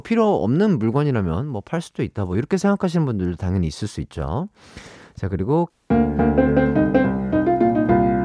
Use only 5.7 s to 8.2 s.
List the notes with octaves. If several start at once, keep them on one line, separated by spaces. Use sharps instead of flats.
D2 A#3
D2 A#3
C4
D3
C4
C2 D#4
C4
C2
C2 D#4
F4
A#2 F4
D#4
C2 F4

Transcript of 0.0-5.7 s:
필요 없는 물건이라면 뭐팔 수도 있다. 뭐, 이렇게 생각하시는 분들도 당연히 있을 수 있죠. 자, 그리고